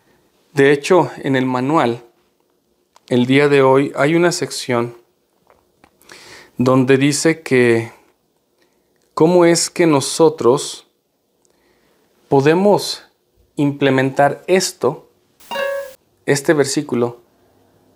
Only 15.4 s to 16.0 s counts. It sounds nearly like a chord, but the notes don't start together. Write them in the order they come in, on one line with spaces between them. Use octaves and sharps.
A#5 C#5 C5